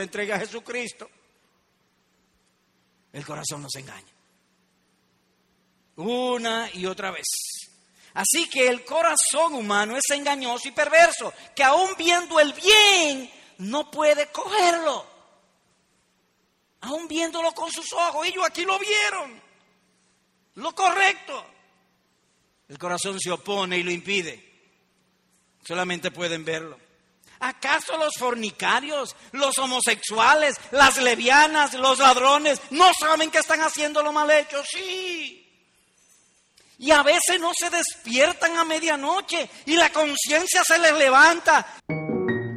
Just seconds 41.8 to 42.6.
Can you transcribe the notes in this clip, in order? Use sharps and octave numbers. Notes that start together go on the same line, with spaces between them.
D#3 C#7
F#3 A#3
A#2 A#6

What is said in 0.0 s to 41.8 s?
entregues a Jesucristo. El corazón nos engaña. Una y otra vez. Así que el corazón humano es engañoso y perverso, que aún viendo el bien, no puede cogerlo aún viéndolo con sus ojos, ellos aquí lo vieron, lo correcto. El corazón se opone y lo impide. Solamente pueden verlo. ¿Acaso los fornicarios, los homosexuales, las levianas, los ladrones no saben que están haciendo lo mal hecho? Sí. Y a veces no se despiertan a medianoche y la conciencia se les levanta